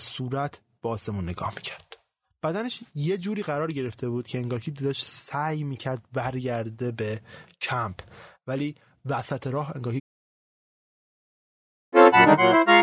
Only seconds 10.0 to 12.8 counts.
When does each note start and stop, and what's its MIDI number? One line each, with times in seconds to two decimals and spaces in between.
11.95 12.08 60
11.95 12.08 61
11.95 12.08 65
11.95 12.08 69
12.13 12.24 42
12.13 12.24 46
12.13 12.24 78
12.13 12.24 81
12.13 12.24 83
12.26 12.33 50
12.26 12.33 51
12.26 12.33 55
12.26 12.33 56
12.26 12.33 62
12.26 12.33 63
12.38 12.52 46
12.38 12.52 54
12.38 12.52 78
12.38 12.52 84
12.52 12.62 64
12.52 12.62 72
12.68 12.80 56
12.68 12.80 65
12.68 12.80 77
12.68 12.80 82
12.68 12.80 85
12.68 12.80 89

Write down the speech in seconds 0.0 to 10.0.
صورت با آسمون نگاه می‌کرد. بدنش یه جوری قرار گرفته بود که انگار که داشت سعی می‌کرد برگرده به کمپ. ولی وسط راه انگار